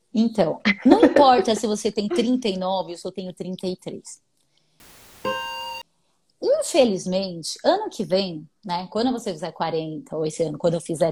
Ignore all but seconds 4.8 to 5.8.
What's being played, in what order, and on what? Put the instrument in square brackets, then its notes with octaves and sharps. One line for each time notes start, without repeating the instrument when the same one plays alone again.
[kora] C5 [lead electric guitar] A#5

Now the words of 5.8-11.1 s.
Infelizmente, ano que vem, né, quando você fizer 40, ou esse ano, quando eu fizer